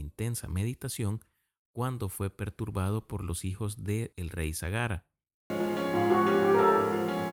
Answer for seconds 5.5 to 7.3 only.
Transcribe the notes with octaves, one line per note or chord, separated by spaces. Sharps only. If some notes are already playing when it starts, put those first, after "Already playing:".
Already playing: G#2 F3 G#3 C#4
F3
C#4
G#2 F4
F3 F#4
C#4 G4
G#2 G4
A#4
C#4 A4
G#2
F3
C#4